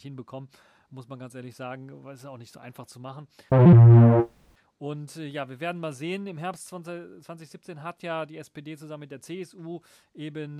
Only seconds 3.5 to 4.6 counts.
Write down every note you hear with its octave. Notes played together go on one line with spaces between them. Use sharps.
C3
B2
F3
A#2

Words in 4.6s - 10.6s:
Und äh, ja, wir werden mal sehen. Im Herbst 20, 2017 hat ja die SPD zusammen mit der CSU eben